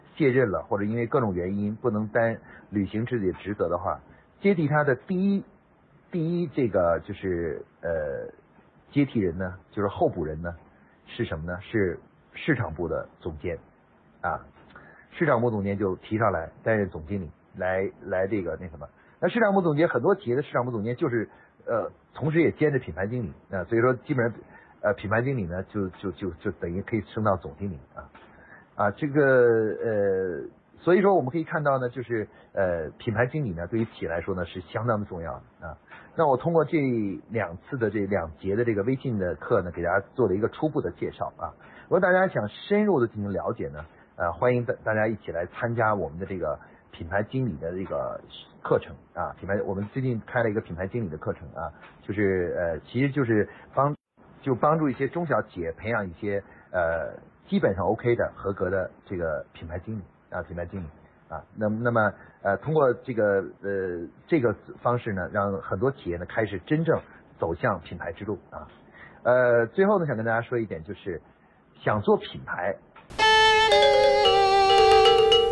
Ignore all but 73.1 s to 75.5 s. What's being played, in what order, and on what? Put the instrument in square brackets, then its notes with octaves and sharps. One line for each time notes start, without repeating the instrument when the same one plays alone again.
[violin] A4
[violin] G#4 [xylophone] D5
[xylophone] C#5
C5
C#5
[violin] G4 [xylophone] A#4
[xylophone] A#4
A4
A4
A#4
A4
A#4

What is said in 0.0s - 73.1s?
卸任了，或者因为各种原因不能担履行自己的职责的话，接替他的第一第一这个就是呃接替人呢，就是候补人呢是什么呢？是市场部的总监啊，市场部总监就提上来担任总经理，来来这个那什么？那市场部总监很多企业的市场部总监就是呃，同时也兼着品牌经理啊，所以说基本上。呃，品牌经理呢，就就就就等于可以升到总经理啊啊，这个呃，所以说我们可以看到呢，就是呃，品牌经理呢，对于企业来说呢，是相当的重要啊。那我通过这两次的这两节的这个微信的课呢，给大家做了一个初步的介绍啊。如果大家想深入的进行了解呢，呃，欢迎大大家一起来参加我们的这个品牌经理的这个课程啊。品牌，我们最近开了一个品牌经理的课程啊，就是呃，其实就是帮。就帮助一些中小企业培养一些呃 基本上 OK 的合格的这个品牌经理啊品牌经理 啊那那么呃通过这个呃这个方式呢让很多企业呢开始真正走向品牌之路啊呃最后呢想跟大家说一点就是想做品牌